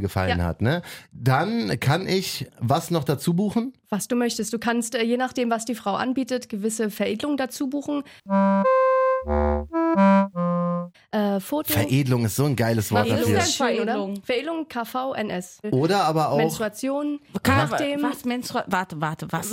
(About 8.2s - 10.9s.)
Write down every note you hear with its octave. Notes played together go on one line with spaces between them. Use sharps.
G3
C5
D2
E4
G3
F3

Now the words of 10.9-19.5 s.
Äh, Foto. Veredelung ist so ein geiles Wort ist dafür. denn Schön, Veredelung? oder? Veredelung, KVNS. Oder aber auch Menstruation. Nachdem, was, Menstrua warte, warte, was?